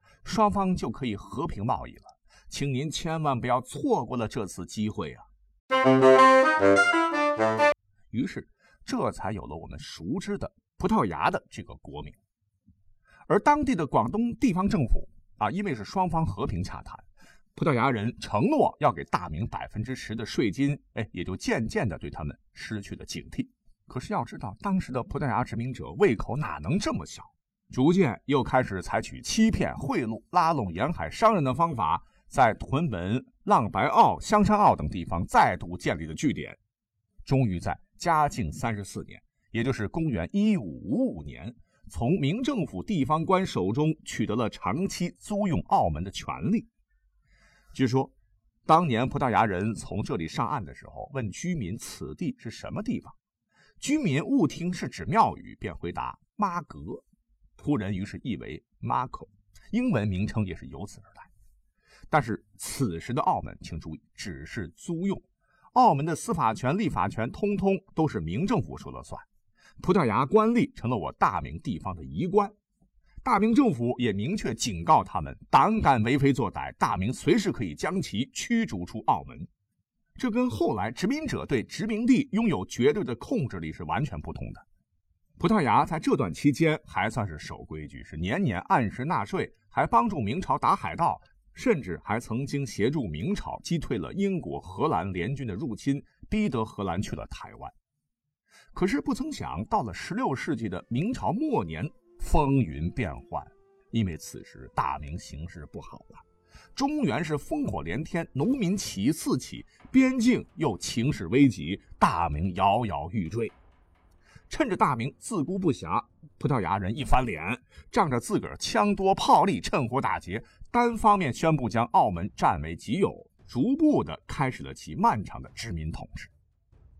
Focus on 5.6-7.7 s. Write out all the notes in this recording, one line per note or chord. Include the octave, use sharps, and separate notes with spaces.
C4
C3
C3
C4
D#4
G2
F5
E4
D4
A2
D4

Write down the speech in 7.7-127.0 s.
于是，这才有了我们熟知的葡萄牙的这个国名。而当地的广东地方政府啊，因为是双方和平洽谈，葡萄牙人承诺要给大明百分之十的税金，哎，也就渐渐的对他们失去了警惕。可是要知道，当时的葡萄牙殖民者胃口哪能这么小？逐渐又开始采取欺骗、贿赂、拉拢沿海商人的方法，在屯门、浪白澳、香山澳等地方再度建立了据点。终于在嘉靖三十四年，也就是公元一五五五年，从明政府地方官手中取得了长期租用澳门的权利。据说，当年葡萄牙人从这里上岸的时候，问居民此地是什么地方，居民误听是指庙宇，便回答妈阁。仆人于是译为 Marco，英文名称也是由此而来。但是此时的澳门，请注意，只是租用，澳门的司法权、立法权，通通都是明政府说了算。葡萄牙官吏成了我大明地方的遗官，大明政府也明确警告他们：胆敢为非作歹，大明随时可以将其驱逐出澳门。这跟后来殖民者对殖民地拥有绝对的控制力是完全不同的。葡萄牙在这段期间还算是守规矩，是年年按时纳税，还帮助明朝打海盗，甚至还曾经协助明朝击退了英国、荷兰联军的入侵，逼得荷兰去了台湾。可是不曾想，到了16世纪的明朝末年，风云变幻，因为此时大明形势不好了，中原是烽火连天，农民起义四起，边境又情势危急，大明摇摇欲坠。趁着大明自顾不暇，葡萄牙人一翻脸，仗着自个儿枪多炮利，趁火打劫，单方面宣布将澳门占为己有，逐步的开始了其漫长的殖民统治。